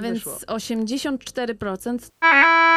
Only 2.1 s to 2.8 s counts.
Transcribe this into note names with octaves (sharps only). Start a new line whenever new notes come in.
E4
C#4
E4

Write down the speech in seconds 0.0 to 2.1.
więc 84%